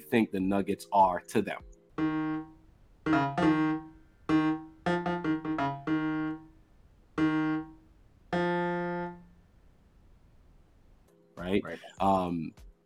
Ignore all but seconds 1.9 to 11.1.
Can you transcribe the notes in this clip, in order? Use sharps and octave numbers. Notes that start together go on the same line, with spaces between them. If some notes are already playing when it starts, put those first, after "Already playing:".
D#3
D#3
C#3
F3
D#3
D#3
F3
F3
D#3
D#3
C#3
D#3
D#3
F3